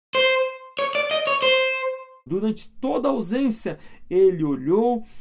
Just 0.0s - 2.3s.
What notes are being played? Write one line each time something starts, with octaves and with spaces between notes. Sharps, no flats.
C5
C#5
D5
D#5
C#5
C5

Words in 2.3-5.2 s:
Durante toda a ausência, ele olhou